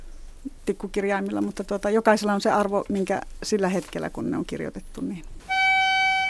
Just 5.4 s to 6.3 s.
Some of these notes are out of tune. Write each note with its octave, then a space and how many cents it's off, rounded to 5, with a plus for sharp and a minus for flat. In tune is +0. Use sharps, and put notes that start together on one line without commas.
G5 -45